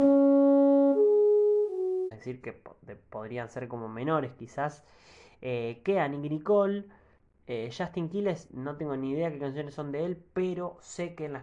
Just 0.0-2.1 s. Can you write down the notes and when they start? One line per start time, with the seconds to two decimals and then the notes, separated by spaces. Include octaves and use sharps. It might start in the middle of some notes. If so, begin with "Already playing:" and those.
Already playing: C#4
0.95 G#4
1.68 F#4